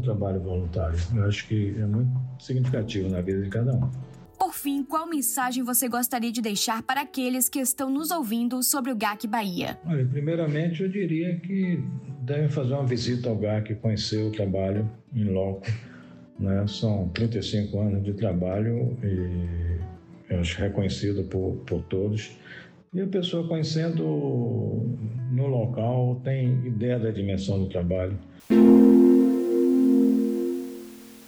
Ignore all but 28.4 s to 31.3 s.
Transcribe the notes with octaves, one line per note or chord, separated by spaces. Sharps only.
A3 C4 F4 A#4